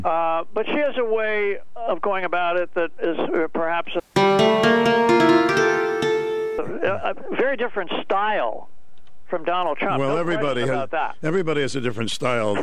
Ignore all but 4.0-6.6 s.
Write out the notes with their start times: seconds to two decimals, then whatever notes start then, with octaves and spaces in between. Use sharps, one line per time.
4.16 G3
4.39 A3
4.63 A#3
4.85 A#3
5.09 F4
5.20 E4
5.29 F4
5.49 G4
5.57 A4
6.02 A4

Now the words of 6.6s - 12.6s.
a very different style from Donald Trump. Well, No everybody has that. everybody has a different style.